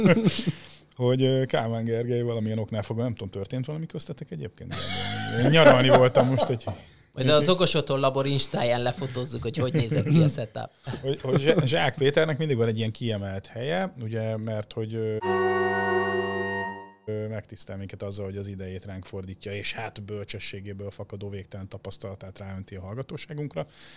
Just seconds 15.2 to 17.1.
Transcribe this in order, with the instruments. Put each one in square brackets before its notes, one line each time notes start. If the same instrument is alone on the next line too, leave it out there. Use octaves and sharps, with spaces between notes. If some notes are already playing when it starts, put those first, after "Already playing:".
[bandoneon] G2 A#5 [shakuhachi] F#4